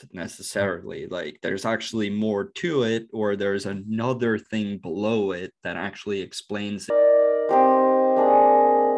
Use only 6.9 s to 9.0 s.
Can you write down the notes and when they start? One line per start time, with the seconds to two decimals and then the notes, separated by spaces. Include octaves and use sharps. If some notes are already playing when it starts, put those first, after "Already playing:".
Already playing: D#4 A#4 D5
7.49 C4 D#4 G4 C5
8.16 A#3 D4 G#4 D#5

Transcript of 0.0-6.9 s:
necessarily. Like there's actually more to it or there's another thing below it that actually explains